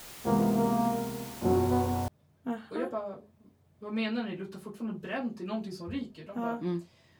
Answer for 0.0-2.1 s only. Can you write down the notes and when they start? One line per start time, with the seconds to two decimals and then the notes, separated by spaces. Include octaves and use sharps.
0.25 C#2 C3 E3 G#3 A#3 B3
0.54 A#3
1.41 F#1 E2 B2 F#3
1.70 B3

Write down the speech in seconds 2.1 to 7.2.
Aha. Och jag bara Vad menar ni? Det luktar fortfarande bränt i någonting som ryker. De Ja. bara Mm.